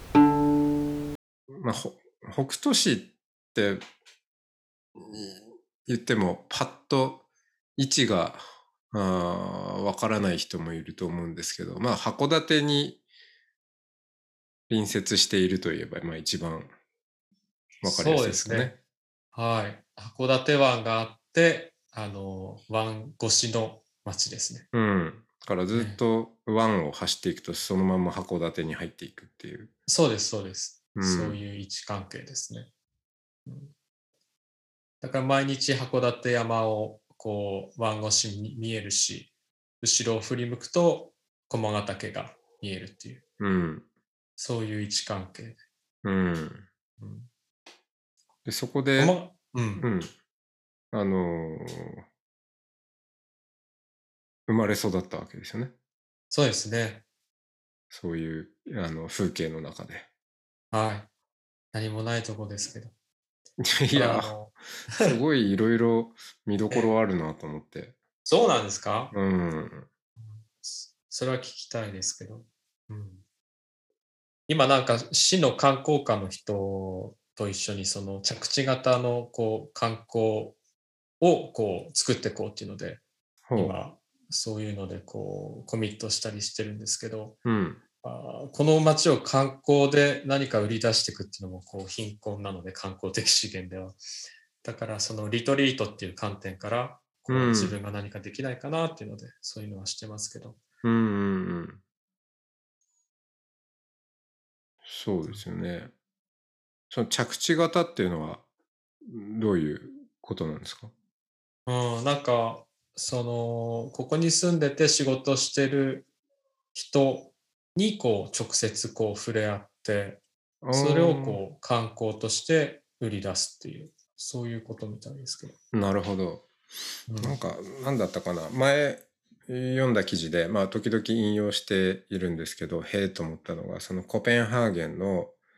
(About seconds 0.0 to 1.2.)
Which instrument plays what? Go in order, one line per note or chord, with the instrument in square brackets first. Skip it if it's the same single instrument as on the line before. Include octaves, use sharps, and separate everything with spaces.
[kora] D3